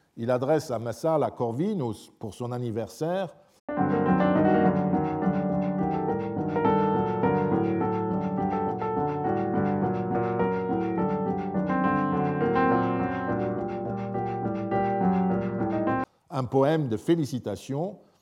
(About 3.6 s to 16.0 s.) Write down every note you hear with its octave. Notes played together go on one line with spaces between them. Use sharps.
D4
G2 D3 F#3 C4
A#3
F#2 D#3 F#3 C4
D4
G2 D#3 G3 D#4
F#4
A#3
F#2 D3 G3
F#2 D#3 F#3
F#2 D3 G3 D4
F#2 D3 G3
F#2 D#3 F#3 G4
A4
A2 G3 A#4
G2 D#3 F#3
A#4
G2 D#3 G3 A4
A#2 F#3
G2 D3 F#3 A#4
A2 F#3
A2 F#3 A4
F#2 D3 G3
G2 F#3 G4
A4
A#2 F#3
A4
F#2 D3 F#3
A2 G3 F#4
G2 D3 G3
A#2 F#3
A#2 F#3
F#2 F#3 A#4
A2 F#3
F#2 D3 G3 A4
G2 F#3 G4
F#2 D#3 G3 D4
C4
G2 D3 G3 C4
F#2 D3 F#3
A2 F#3 A#3
C4
A#2 F#3
F#2 F#3
A#2 G3 D4
F#4
G4
A#2 G3
A#2 G3
A#2 F#3 G4
A2 G3
A#2 G3 G4
F#2 F#3
A#2 G3
A2 G3
D#4
A#2 C4